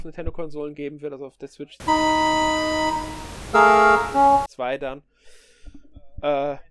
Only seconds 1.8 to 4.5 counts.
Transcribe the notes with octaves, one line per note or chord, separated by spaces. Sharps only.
D#4 B5
A3 G#4 A#4 F5 E6
C#4